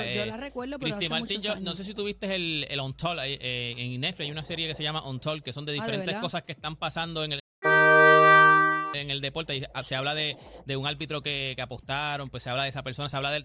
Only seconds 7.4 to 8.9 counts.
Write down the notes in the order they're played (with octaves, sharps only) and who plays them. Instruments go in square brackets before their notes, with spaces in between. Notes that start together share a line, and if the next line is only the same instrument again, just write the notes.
[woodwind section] D#3 G4